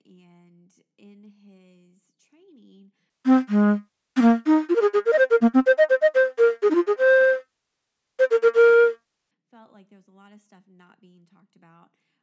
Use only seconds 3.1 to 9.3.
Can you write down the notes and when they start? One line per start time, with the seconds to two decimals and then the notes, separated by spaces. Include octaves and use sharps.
3.26 C4
3.49 G#3
4.17 C4
4.22 A#3
4.46 D#4
4.69 F4
4.76 A#4
4.82 G#4
4.94 G#4
5.06 A#4
5.13 D#5
5.18 C5
5.30 A#4
5.42 A#3
5.54 C4
5.66 C5
5.78 D#5
5.90 C5
6.02 D#5
6.15 C5
6.38 A#4
6.62 G#4
6.71 D#4
6.75 F4
6.87 G#4
6.98 C5
8.19 C5
8.31 A#4
8.43 A#4
8.55 A#4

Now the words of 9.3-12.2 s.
felt like there was a lot of stuff not being talked about